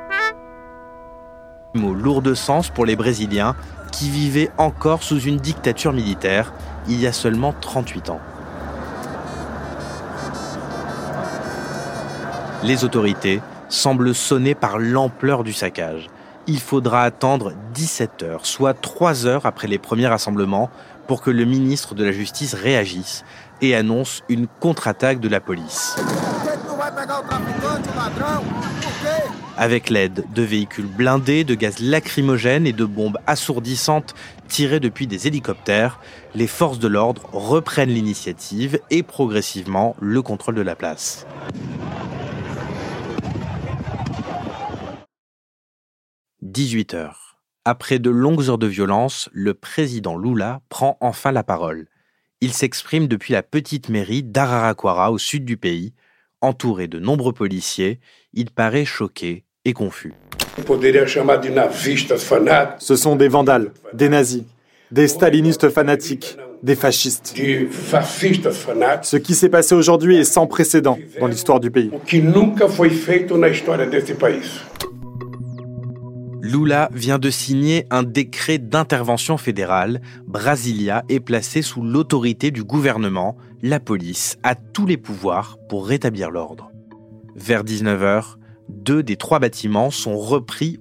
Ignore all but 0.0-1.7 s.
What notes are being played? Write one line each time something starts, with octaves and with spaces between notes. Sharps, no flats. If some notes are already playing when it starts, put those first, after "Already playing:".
Already playing: B3 E4
G4
A4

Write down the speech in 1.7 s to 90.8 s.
mots lourds de sens pour les Brésiliens qui vivaient encore sous une dictature militaire il y a seulement 38 ans. Les autorités semblent sonner par l'ampleur du saccage. Il faudra attendre 17 heures, soit 3 heures après les premiers rassemblements, pour que le ministre de la Justice réagisse et annonce une contre-attaque de la police. Avec l'aide de véhicules blindés, de gaz lacrymogènes et de bombes assourdissantes tirées depuis des hélicoptères, les forces de l'ordre reprennent l'initiative et progressivement le contrôle de la place. «18 heures. Après de longues heures de violence, le président Lula prend enfin la parole. Il s'exprime depuis la petite mairie d'Araraquara au sud du pays. Entouré de nombreux policiers, il paraît choqué et confus. Ce sont des vandales, des nazis, des stalinistes fanatiques, des fascistes. Ce qui s'est passé aujourd'hui est sans précédent dans l'histoire du pays. Lula vient de signer un décret d'intervention fédérale. Brasilia est placée sous l'autorité du gouvernement. La police a tous les pouvoirs pour rétablir l'ordre. Vers 19h, deux des trois bâtiments sont repris